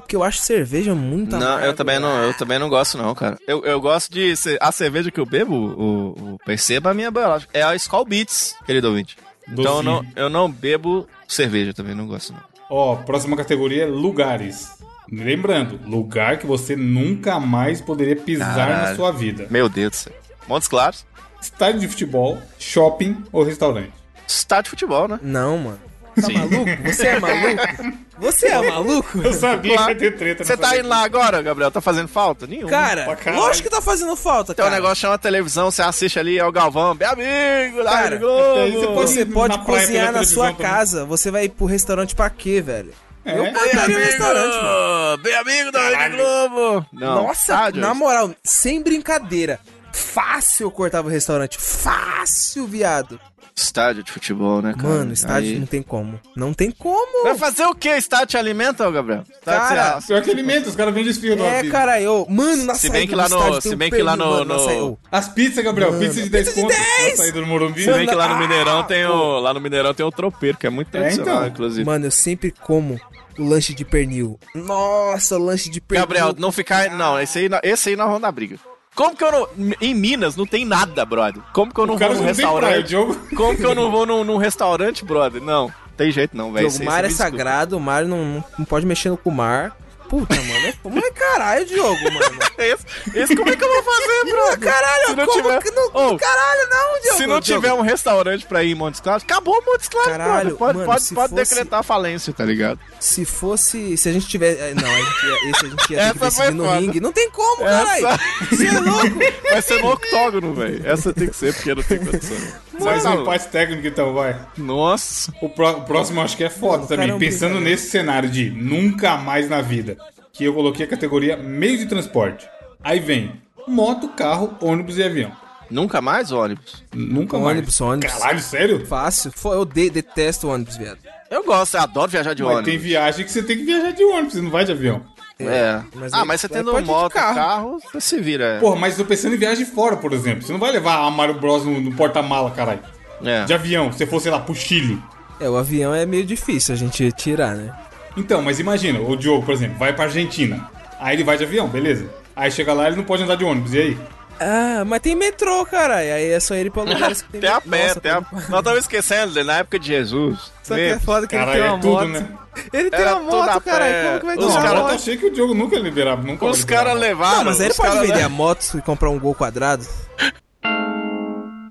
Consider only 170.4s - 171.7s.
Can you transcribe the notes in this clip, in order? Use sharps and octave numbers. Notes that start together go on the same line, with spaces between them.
G#3 A3 C4 D#4 F5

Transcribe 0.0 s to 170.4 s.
Porque eu acho cerveja muito Não, amargo, eu também não, eu também não gosto não, cara. Eu, eu gosto de a cerveja que eu bebo, o, o perceba a minha biológica, é a Skull Beats, querido ouvinte. Então eu não, Docinho. eu não bebo cerveja também, não gosto não. Ó, próxima categoria é lugares. Lembrando, lugar que você nunca mais poderia pisar na Caralho. sua vida. Meu Deus do céu. Montes Claros, Estádio de futebol, shopping ou restaurante. estádio de futebol, né? Não, mano. Tá Sim. maluco? Você é maluco? Você é maluco? Eu sabia que ia ter treta Você tá indo lá agora, Gabriel? Tá fazendo falta? Nenhum. Cara, lógico que tá fazendo falta, Tem um cara. negócio chama televisão, você assiste ali, é o Galvão, meu amigo, lá Cara, no Globo. você pode- Você Na pode praia cozinhar na sua também. casa. Você vai ir pro restaurante pra quê, velho? É. Eu Bem cortaria o amigo, restaurante, mano. bem amigo da Rede. Globo. Não, Nossa, estádio. na moral, sem brincadeira. Fácil eu cortava o restaurante. Fácil, viado. Estádio de futebol, né, cara? Mano, estádio Aí- não tem como. Não tem como. Vai fazer o que? Estádio te alimenta, Gabriel? Estádio Cara, Pior que alimenta, os caras vendem esfirra do É, cara, eu. Mano, na Se saída bem que lá no- se um bem que lá no- no- As pizzas, Gabriel, Mano, pizza de 10 pizza de conto 10! na saída do Morumbi. Se bem que lá no Ah, Mineirão tem o. Lá no Mineirão tem o tropeiro, que é muito tradicional, então. inclusive. Mano, eu sempre como o lanche de pernil. Nossa, lanche de pernil. Gabriel, não ficar. Não, esse aí, esse aí nós vamos dar briga. Como que eu não. Em Minas não tem nada, brother. Como que eu não vou num praia, restaurante? Diogo. Como que eu não vou num, num restaurante, brother? Não, tem jeito não, velho. O mar é sagrado, o mar não, não, pode mexer com o mar. Puta, mano. É, mas caralho, Diogo, mano. Esse, esse como é que eu vou fazer, brother? Caralho, Se não como tiver- que não... Ô, Caralho, não, Diogo. Se não Diogo. tiver um restaurante pra ir em Montes Claros, acabou Montes Claros, Caralho, brother. Pode, mano, pode, pode fosse- decretar falência, tá ligado? Se fosse... Se a gente tiver... é, Não, a gente ia, esse a gente ia ter que Essa foi decidir no ringue. Não tem como, Essa- caralho. Você é louco. Vai ser no octógono, velho. Essa tem que ser, porque não tem condição. Mais um empate técnico, então, vai. Nossa. O, pró- o próximo eu acho que é foda Mano, também. caramba, Pensando cara. nesse cenário de nunca mais na vida, que eu coloquei a categoria meio de transporte. Aí vem moto, carro, ônibus e avião. Nunca mais ônibus? Nunca Ônibus, mais. ônibus. Caralho, sério? Fácil. Eu de- detesto ônibus, viado. Eu gosto, eu adoro viajar de Mas ônibus. tem viagem que você tem que viajar de ônibus, você não vai de avião. É. Mas ah, aí- mas você aí tendo de moto, carro. carro. você se vira. é. Porra, mas tô pensando em viagem fora, por exemplo. Você não vai levar a Mario Bros no, no porta-mala, caralho. É. De avião, se você for, sei lá, pro Chile. É, o avião é meio difícil a gente tirar, né? Então, mas imagina, o Diogo, por exemplo, vai pra Argentina. Aí ele vai de avião, beleza. Aí chega lá, ele não pode andar de ônibus, e aí? Ah, mas tem metrô, caralho. Aí é só ele pra lugares que tem Tem a pé, Nossa, tem a... Nós estamos esquecendo, né? na época de Jesus. Só que é foda que Caralho, ele tem é uma tudo, moto. né? Ele tem Era uma tudo a moto, caralho. pé. Como que vai Os caras cara- moto? achei que o Diogo nunca liberava, nunca Os caras levaram. Não, mas aí ele pode cara vender a moto e comprar um gol quadrado.